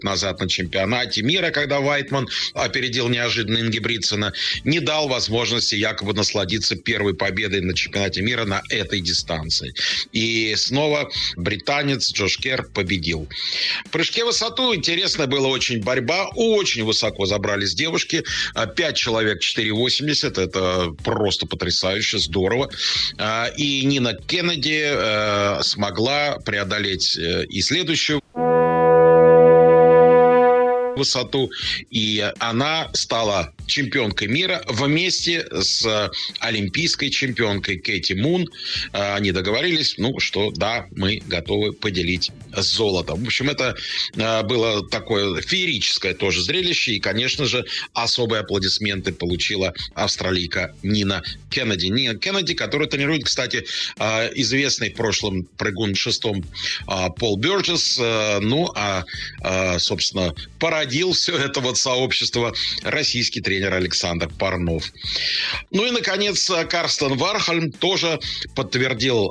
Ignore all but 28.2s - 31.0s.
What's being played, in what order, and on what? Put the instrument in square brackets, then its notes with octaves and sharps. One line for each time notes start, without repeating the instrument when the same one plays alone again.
[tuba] E2 [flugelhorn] B3